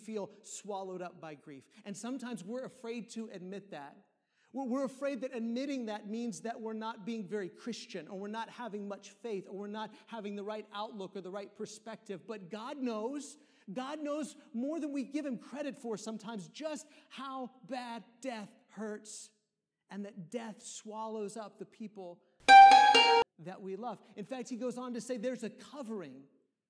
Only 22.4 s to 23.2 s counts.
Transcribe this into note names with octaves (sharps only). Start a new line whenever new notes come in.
G5
G#5
A#4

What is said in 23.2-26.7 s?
that we love. In fact, he goes on to say there's a covering,